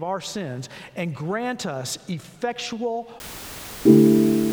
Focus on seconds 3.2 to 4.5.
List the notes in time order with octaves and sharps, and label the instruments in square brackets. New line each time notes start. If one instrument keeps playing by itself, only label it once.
[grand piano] D3 A3 E4 G4